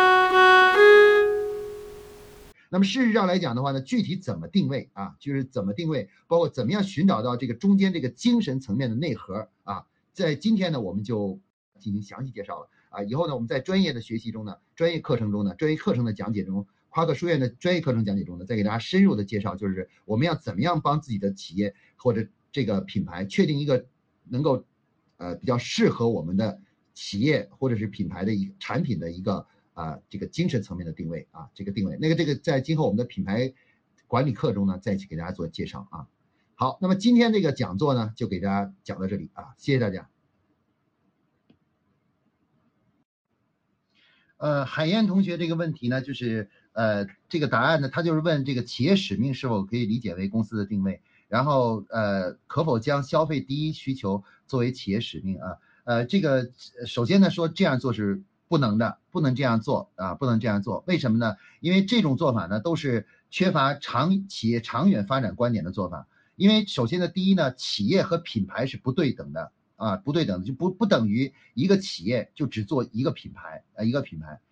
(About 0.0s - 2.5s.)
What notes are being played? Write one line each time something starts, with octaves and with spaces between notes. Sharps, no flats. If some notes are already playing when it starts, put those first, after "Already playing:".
Already playing: F#4
F#4
G#4